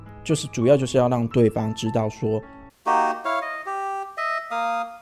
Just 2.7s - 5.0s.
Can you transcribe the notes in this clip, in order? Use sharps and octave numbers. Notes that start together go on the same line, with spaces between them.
A#3 D#4 F#4 G4
E4 C#5 F5
D#5
G4
D#5 E5
A#3 F5 D#6